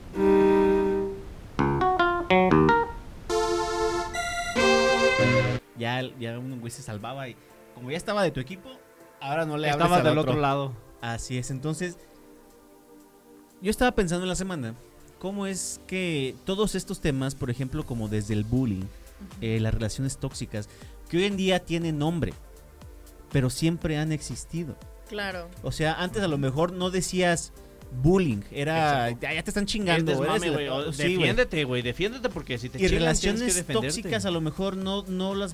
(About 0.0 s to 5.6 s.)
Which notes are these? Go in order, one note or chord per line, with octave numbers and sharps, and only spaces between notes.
G3 D#4
C#2
F#4
F4
F#3
D#2
A#4
F4 A4
F5 B6
A#3 G4 C5
G#2 B2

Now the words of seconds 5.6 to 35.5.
Ya, ya un güey se salvaba y como ya estaba de tu equipo, ahora no le Estaba del otro lado. Así es, entonces yo estaba pensando en la semana, ¿cómo es que todos estos temas, por ejemplo, como desde el bullying, eh, las relaciones tóxicas, que hoy en día tienen nombre, pero siempre han existido? Claro. O sea, antes a lo mejor no decías bullying, era, Exacto. ya, te están Es chingando. eres desmame, sí. Defiéndete, güey. Defiéndete porque si te Y chingan, relaciones que tóxicas a lo mejor no, no las